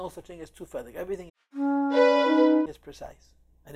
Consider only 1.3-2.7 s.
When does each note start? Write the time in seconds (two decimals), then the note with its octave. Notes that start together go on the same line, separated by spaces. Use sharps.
1.52 C#4
1.93 B4 D5
2.26 D#4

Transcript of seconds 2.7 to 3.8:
is precise and